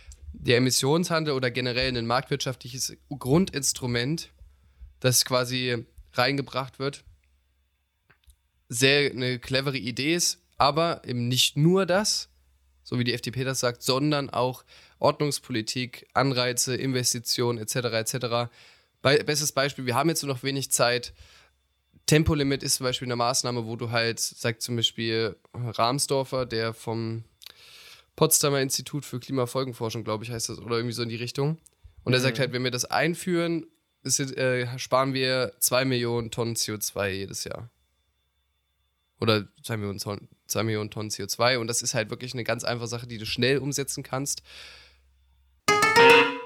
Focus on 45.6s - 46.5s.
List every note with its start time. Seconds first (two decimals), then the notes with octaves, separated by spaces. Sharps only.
45.68 G#4
45.82 A4
45.96 C3 A#4
46.10 C#3 B4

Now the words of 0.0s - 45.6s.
der Emissionshandel oder generell ein marktwirtschaftliches Grundinstrument, das quasi reingebracht wird, sehr eine clevere Idee ist, aber eben nicht nur das, so wie die FDP das sagt, sondern auch Ordnungspolitik, Anreize, Investitionen etc. etc. Be bestes Beispiel, wir haben jetzt nur noch wenig Zeit. Tempolimit ist zum Beispiel eine Maßnahme, wo du halt, sagt zum Beispiel Rahmsdorfer, der vom Potsdamer Institut für Klimafolgenforschung, glaube ich, heißt das, oder irgendwie so in die Richtung. Und er sagt mhm. halt, wenn wir das einführen, ist, äh, sparen wir 2 Millionen Tonnen CO2 jedes Jahr. Oder 2 Millionen Tonnen, 2 Millionen Tonnen CO2 und das ist halt wirklich eine ganz einfache Sache, die du schnell umsetzen kannst.